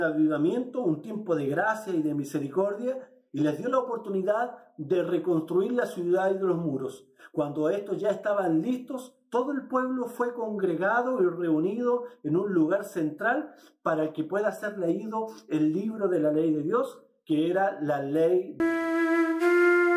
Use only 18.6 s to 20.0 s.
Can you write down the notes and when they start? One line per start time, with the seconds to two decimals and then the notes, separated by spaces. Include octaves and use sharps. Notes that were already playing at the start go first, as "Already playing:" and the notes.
Already playing: E4
19.40 F4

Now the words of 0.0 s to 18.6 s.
avivamiento, un tiempo de gracia y de misericordia, y les dio la oportunidad de reconstruir la ciudad y los muros. Cuando estos ya estaban listos, todo el pueblo fue congregado y reunido en un lugar central para que pueda ser leído el libro de la ley de Dios, que era la ley